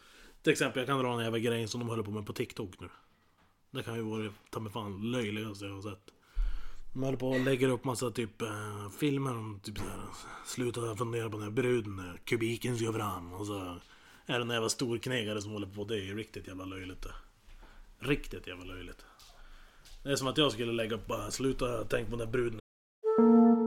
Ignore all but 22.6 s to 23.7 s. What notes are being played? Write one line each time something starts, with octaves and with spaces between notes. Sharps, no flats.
A4
A#3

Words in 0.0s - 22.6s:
Till exempel, jag kan dra en jävla grej som de håller på med på TikTok nu. Det kan ju vara ta mig fan löjligaste jag har sett. De håller på och lägger upp massa typ eh, filmer om typ såhär Sluta fundera på den här bruden där. kubiken ska fram och så är det en jävla storknegare som håller på. Det är ju riktigt jävla löjligt det. Riktigt jävla löjligt. Det är som att jag skulle lägga upp bara sluta tänk på den där bruden